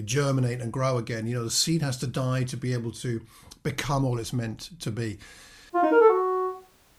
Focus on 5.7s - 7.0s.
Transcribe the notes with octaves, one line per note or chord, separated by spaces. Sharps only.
F4
D#4
A#4
A4
F#4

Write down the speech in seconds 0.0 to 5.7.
germinate and grow again. You know, the seed has to die to be able to become all it's meant to be.